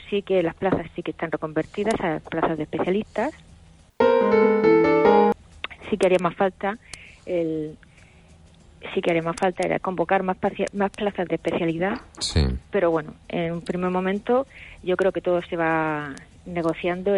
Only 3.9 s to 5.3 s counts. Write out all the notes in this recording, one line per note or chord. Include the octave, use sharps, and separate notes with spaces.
B3 A#4 C5
G#3
A4
B3
E3 A4
D4 A4
G#3 G#4 A#4